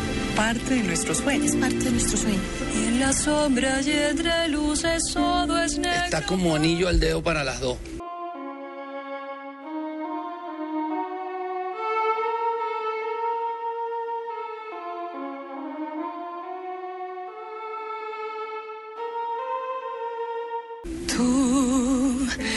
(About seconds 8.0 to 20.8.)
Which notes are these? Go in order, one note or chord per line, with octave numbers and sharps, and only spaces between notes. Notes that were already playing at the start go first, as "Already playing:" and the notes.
Already playing: F4
C#4
D#4
F4
D#4
F#4
A4
A#4
A4
A#4
A#4
A4
F4
C#4
D#4
F4
F#4
A4
A#4
C5
A#4